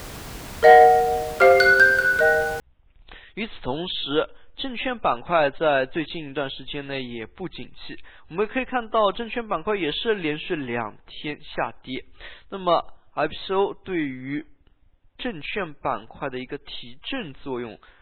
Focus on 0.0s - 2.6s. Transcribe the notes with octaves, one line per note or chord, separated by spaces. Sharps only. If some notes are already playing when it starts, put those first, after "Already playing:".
A#4 D#5 F#5
G4 C5 F5 F6
F#6
G6
F#6
A#4 D#5 G5 F#6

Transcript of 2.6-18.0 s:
与此同时，证券板块在最近一段时间内也不景气。我们可以看到，证券板块也是连续两天下跌。那么，IPO 对于 证券板块的一个提振作用，